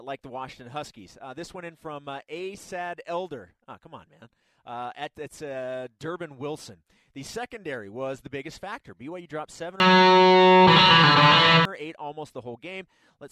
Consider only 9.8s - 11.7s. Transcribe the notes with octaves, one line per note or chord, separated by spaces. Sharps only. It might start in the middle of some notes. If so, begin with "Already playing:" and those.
Already playing: F#3
E3
F#3
E3
D3
D3
E3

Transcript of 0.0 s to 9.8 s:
like the Washington Huskies. Uh, this one in from uh, A. Sad Elder. Oh, come on, man. Uh, at uh, Durbin Wilson. The secondary was the biggest factor. BYU dropped seven